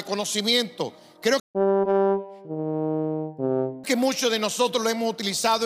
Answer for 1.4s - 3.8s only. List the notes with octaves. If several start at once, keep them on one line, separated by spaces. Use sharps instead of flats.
G3
G3
D#3
C3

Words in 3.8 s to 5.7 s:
que muchos de nosotros lo hemos utilizado